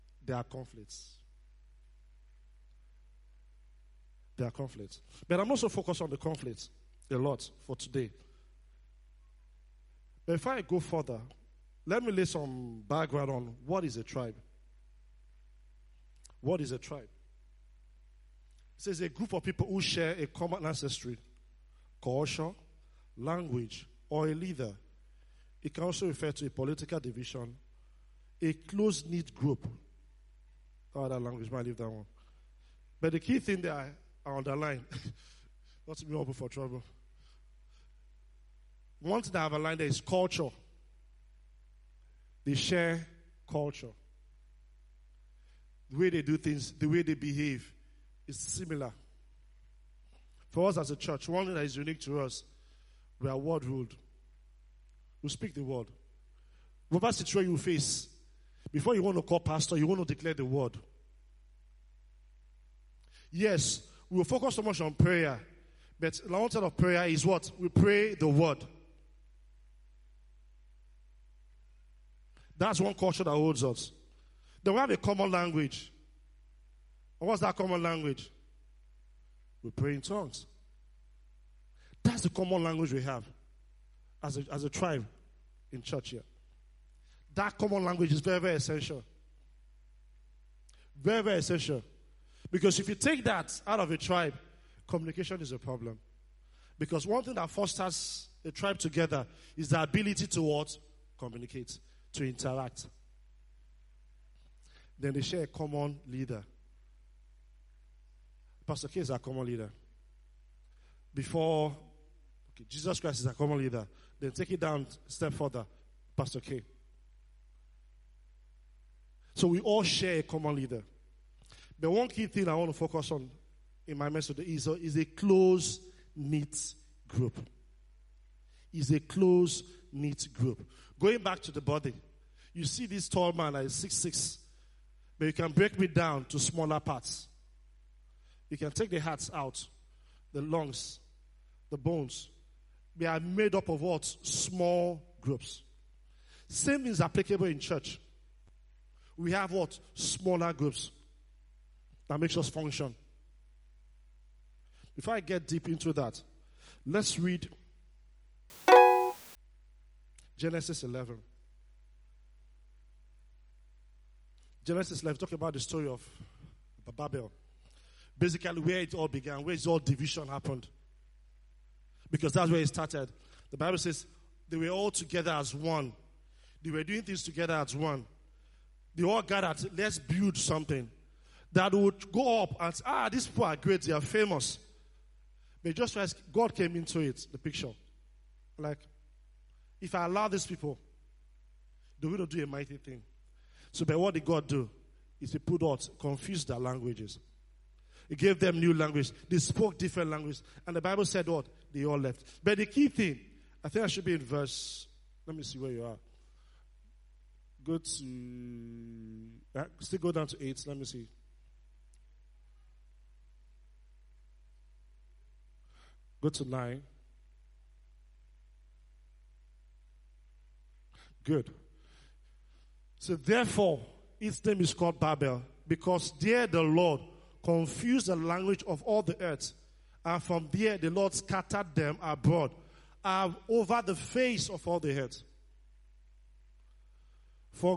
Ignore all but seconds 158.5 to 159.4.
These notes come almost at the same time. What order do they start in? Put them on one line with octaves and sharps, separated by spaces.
F#4 B4 G#5